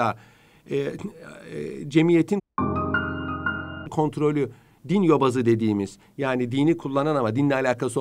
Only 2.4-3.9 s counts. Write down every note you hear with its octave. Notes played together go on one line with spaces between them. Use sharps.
F2 C3 D#3 G#3 D#4 D6
D#6
F6
D#6
F6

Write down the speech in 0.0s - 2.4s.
da e, e, cemiyetin